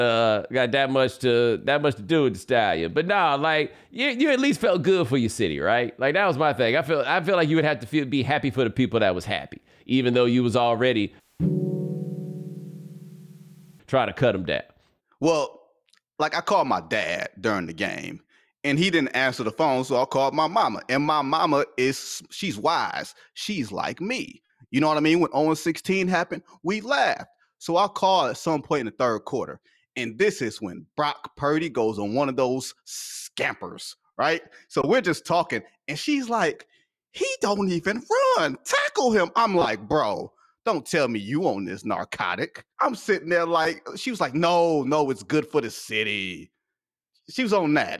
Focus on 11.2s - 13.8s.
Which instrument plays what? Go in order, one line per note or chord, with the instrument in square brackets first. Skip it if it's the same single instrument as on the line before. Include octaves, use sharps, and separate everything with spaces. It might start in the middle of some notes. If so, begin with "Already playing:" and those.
[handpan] D3 E3 F#3 G3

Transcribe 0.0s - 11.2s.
uh, got that much to, that much to do with the stallion. But no, like you, you at least felt good for your city, right? Like that was my thing. I feel, I feel like you would have to feel, be happy for the people that was happy, even though you was already